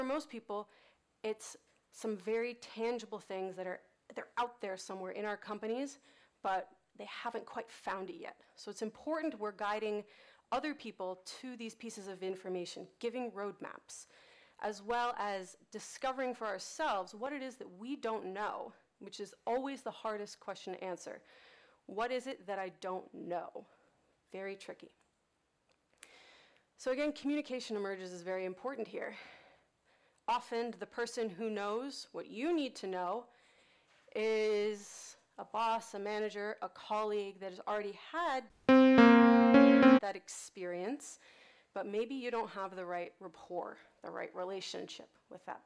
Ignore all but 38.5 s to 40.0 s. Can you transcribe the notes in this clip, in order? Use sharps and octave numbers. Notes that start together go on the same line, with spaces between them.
C4
A#3
C#4
C4